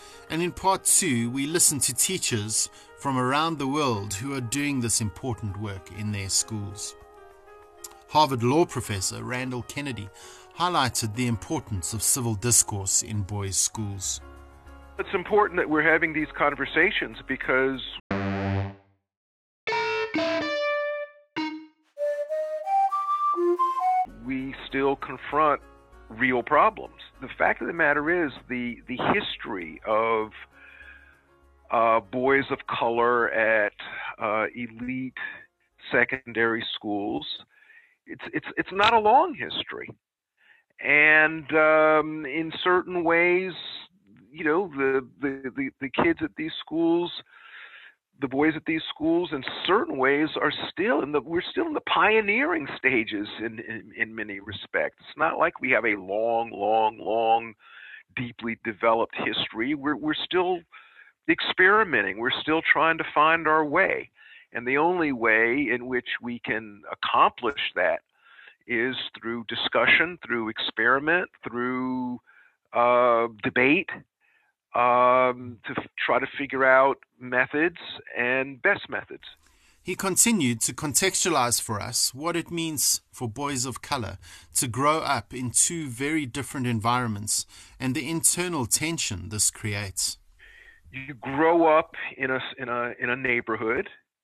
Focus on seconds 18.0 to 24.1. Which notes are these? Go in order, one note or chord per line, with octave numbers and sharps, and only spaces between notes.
G2
A4 A#5
D#4 E5
D5
D#4
D5
D#5
G5
D6
D6
F4
C6
F#5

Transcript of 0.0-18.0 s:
And in part two, we listened to teachers from around the world who are doing this important work in their schools. Harvard Law professor Randall Kennedy highlighted the importance of civil discourse in boys' schools. It's important that we're having these conversations because